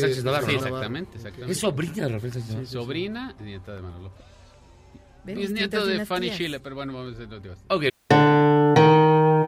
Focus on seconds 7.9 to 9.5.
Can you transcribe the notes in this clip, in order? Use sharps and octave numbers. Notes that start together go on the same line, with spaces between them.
D3
D#3